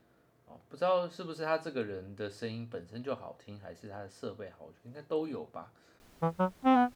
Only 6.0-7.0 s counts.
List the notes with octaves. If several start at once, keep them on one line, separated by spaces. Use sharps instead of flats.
E3
F#3
C4
B3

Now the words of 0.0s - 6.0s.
哦不知道是不是他这个人的声音本身就好听，还是他的设备好，我觉得应该都有吧。